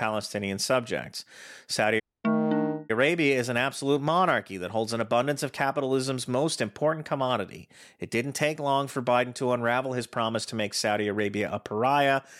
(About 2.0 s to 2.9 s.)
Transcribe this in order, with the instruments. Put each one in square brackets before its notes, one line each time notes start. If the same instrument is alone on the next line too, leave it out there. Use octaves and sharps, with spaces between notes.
[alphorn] D#3 [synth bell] A3
[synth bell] D4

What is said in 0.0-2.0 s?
Palestinian subjects. Saudi